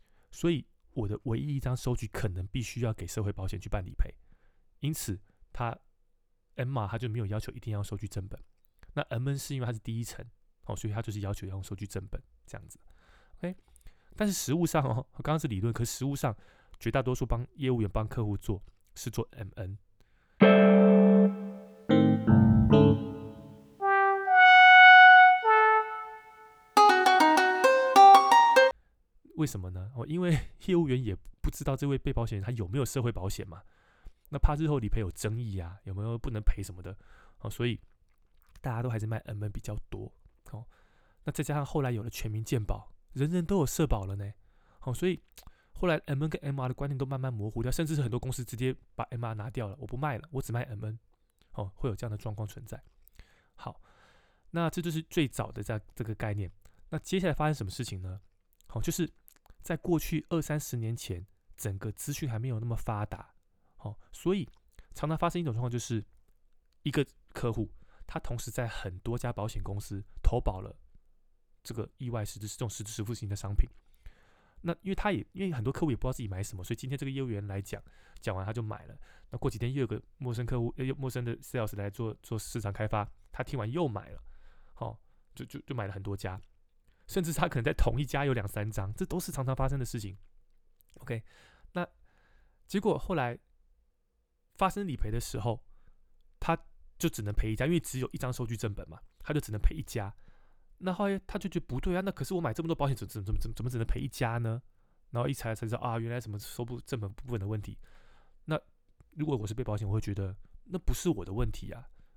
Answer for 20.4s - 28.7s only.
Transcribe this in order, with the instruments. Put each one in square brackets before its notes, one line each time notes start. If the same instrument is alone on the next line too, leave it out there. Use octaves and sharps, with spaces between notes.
[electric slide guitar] G3 A4 C5 D5 E5
[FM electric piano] A2 D#3 C4
G1 C2 A2
D2 G#2 A3 C#4
[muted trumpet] G4
F#5
A4
[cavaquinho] G#4
F#4
F#4
D#4
F#4
C5
G4
C#6
A#5
C5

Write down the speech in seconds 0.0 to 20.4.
所以我的唯一一张收据可能必须要给社会保险去办理赔，因此它 MR 它就没有要求一定要收据正本。那 MN 是因为它是第一层，哦，所以它就是要求要用收据正本这样子。OK，但是实物上哦，刚刚是理论，可实物上绝大多数帮业务员帮客户做 是做 MN，